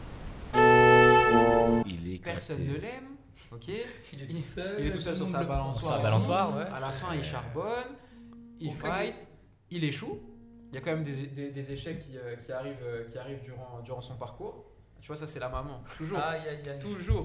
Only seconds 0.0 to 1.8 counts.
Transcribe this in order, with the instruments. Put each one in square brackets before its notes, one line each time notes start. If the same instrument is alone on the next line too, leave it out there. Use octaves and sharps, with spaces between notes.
[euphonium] B2 [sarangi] A4
[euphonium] A#2